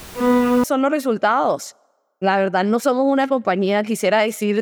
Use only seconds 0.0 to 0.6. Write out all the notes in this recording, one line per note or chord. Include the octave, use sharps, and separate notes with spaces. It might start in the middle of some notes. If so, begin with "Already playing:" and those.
B3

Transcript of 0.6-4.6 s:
son los resultados. La verdad no somos una compañía, quisiera decir